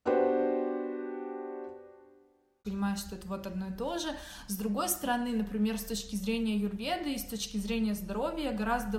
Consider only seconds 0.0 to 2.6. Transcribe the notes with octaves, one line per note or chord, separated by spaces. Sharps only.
B3 D4 F#4 G4 B4 C5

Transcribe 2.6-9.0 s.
понимаешь, что это вот одно и то же. С другой стороны, например, с точки зрения юрведы и с точки зрения здоровья гораздо